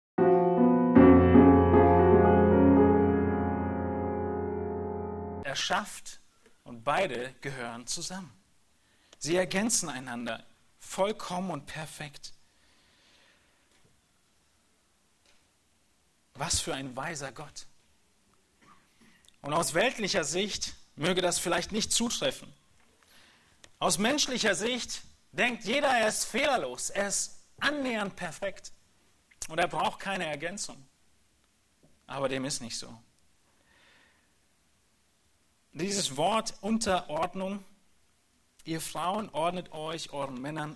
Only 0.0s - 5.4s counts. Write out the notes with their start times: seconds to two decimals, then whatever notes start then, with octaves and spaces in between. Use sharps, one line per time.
0.18 F3 F#4
0.57 B3
0.95 F2 F#4
1.34 F2 G#4
1.73 F3 G#4
1.99 F#4
2.12 G#3
2.25 G#4
2.51 F#2 A#4
2.77 G#4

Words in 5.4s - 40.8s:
erschafft und beide gehören zusammen. Sie ergänzen einander vollkommen und perfekt. Was für ein weiser Gott. Und aus weltlicher Sicht möge das vielleicht nicht zutreffen. Aus menschlicher Sicht denkt jeder, er ist fehlerlos, er ist annähernd perfekt und er braucht keine Ergänzung. Aber dem ist nicht so. Dieses Wort Unterordnung, ihr Frauen ordnet euch euren Männern